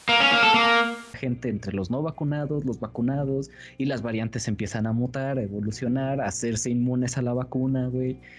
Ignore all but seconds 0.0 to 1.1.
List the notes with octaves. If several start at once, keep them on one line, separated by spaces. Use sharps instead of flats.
A#3
C#4
A#3
A4
A#3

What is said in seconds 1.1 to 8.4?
gente entre los no vacunados, los vacunados, y las variantes empiezan a mutar, a evolucionar, a hacerse inmunes a la vacuna, güey.